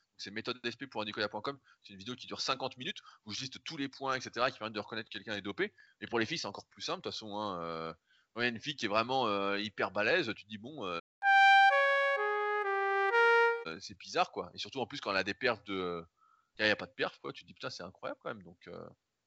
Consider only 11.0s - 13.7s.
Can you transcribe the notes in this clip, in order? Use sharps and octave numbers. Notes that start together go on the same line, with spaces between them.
G5
C#5
G#4
G4
A#4